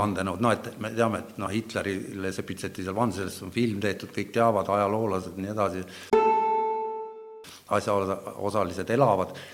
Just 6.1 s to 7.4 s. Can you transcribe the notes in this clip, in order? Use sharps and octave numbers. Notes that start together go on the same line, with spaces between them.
A4